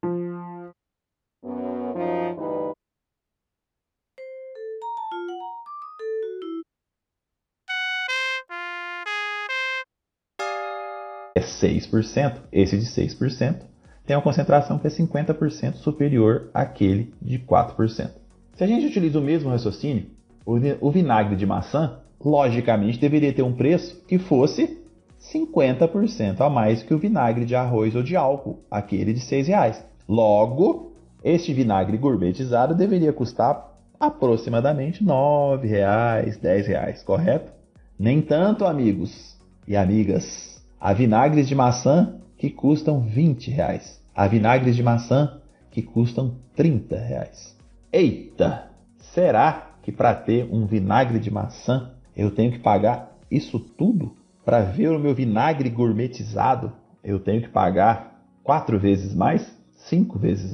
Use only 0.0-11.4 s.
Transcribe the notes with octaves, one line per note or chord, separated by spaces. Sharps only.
F3
F#2 B3
F#2 F3 D#4
D2 G2 E3 D#4 E4 B4
C5
A4
A#5
A5
F4
F#5
A#5
D6
D#6
A4
F#4
E4
F#5
C5
F4
G#4
C5
G4 D5 F5 G#5 D#6 F6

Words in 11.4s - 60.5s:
é 6%, esse de 6% tem uma concentração que é 50% superior àquele de 4%. Se a gente utiliza o mesmo raciocínio, o vinagre de maçã, logicamente, deveria ter um preço que fosse 50% a mais que o vinagre de arroz ou de álcool, aquele de R$ 6,00. Logo, este vinagre gourmetizado deveria custar aproximadamente R$ 9,00, R$ 10,00, correto? Nem tanto, amigos e amigas. Há vinagres de maçã que custam R$ 20,00. Há vinagres de maçã que custam R$ 30,00. Eita! Será que para ter um vinagre de maçã eu tenho que pagar isso tudo? Para ver o meu vinagre gourmetizado, eu tenho que pagar quatro vezes mais? Cinco vezes